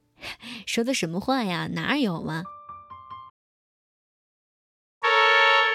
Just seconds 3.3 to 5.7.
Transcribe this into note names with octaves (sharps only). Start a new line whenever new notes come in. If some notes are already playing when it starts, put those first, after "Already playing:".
A4 A#4 C#5